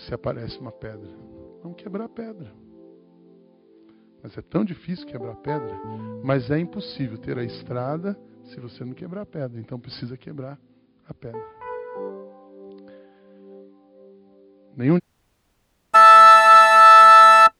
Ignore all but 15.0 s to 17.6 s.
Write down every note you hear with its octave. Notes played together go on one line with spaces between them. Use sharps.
E5 A5 E6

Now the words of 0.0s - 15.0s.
se aparece uma pedra? Vamos quebrar a pedra. Mas é tão difícil quebrar a pedra, mas é impossível ter a estrada se você não quebrar a pedra. Então precisa quebrar a pedra. Nenhum